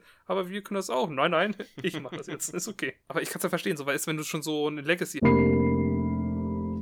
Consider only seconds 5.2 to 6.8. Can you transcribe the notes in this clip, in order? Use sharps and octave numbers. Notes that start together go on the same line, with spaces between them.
F1 C3 A#3 D4 B5 C7